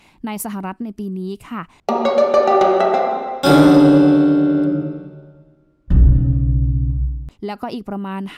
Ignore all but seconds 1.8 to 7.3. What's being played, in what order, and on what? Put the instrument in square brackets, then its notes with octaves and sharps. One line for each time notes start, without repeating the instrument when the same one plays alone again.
[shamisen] A#3
C#5
D5
D5
G4
F#3
E5
C4
[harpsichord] D#2 D3 F#3 C#4
[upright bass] B1 C#3